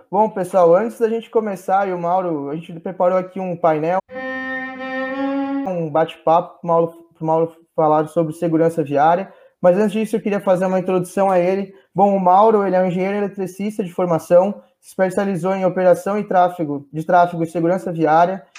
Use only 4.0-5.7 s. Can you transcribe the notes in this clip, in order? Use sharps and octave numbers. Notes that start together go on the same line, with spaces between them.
C4
C4
C#4